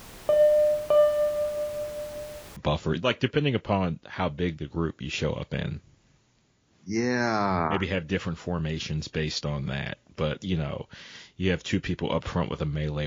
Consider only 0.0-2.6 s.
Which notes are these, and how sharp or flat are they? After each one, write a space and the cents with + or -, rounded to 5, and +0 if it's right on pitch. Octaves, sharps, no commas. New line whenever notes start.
D5 +40
D5 +25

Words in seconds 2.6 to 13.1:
buffer. Like depending upon how big the group you show up in. Yeah. Maybe have different formations based on that. But you know, you have two people up front with a melee